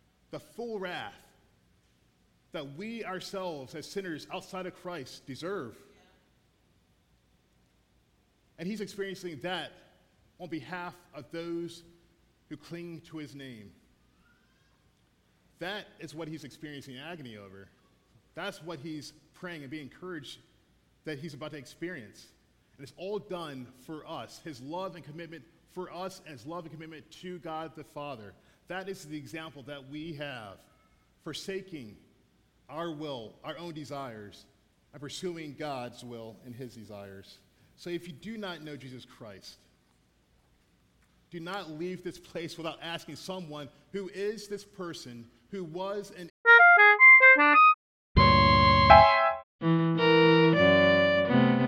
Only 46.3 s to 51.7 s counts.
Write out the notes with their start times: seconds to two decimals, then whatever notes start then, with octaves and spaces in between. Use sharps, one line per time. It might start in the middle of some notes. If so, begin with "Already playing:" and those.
46.46 A#4
46.59 F5
46.78 G#4
47.00 C6
47.21 C5
47.38 D4
47.54 D#6
48.17 D2 G2 A#2 C#5 C6
48.90 E5 G5 G#5
49.62 E3
49.96 E3 A#4
50.56 F#2 D5
51.28 C3 A3 B3